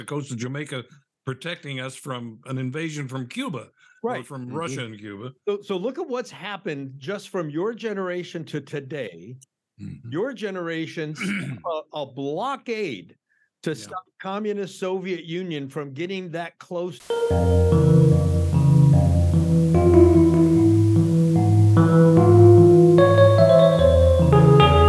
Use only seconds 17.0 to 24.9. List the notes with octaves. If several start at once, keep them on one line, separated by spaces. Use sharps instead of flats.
A#4
F2
C#3 E3
F2
C#3 E3
F2
E3
F2 F4
E4
E3
E4
G#2
E3
G#2
E3
G#2 F4
E3
G#2 C#5
C#5
E3 E5
C5
C#5
E2 C5
C#3 E3
G#4
E2 G#4